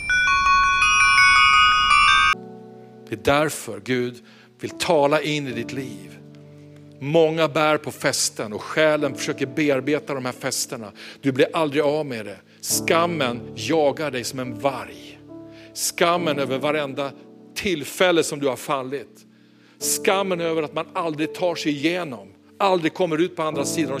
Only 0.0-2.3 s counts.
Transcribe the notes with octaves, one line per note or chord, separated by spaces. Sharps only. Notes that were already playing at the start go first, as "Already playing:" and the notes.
Already playing: D7
F#6
C#6
C#6
F#6
D#6 D#7
F#6 D7
F#6 C#7
D#6
D#6
F#6
D6 D7
G6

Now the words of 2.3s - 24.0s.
Det är därför Gud vill tala in i ditt liv. Många bär på fästen och själen försöker bearbeta de här fästena. Du blir aldrig av med det. Skammen jagar dig som en varg. Skammen över varenda tillfälle som du har fallit. Skammen över att man aldrig tar sig igenom, aldrig kommer ut på andra sidan och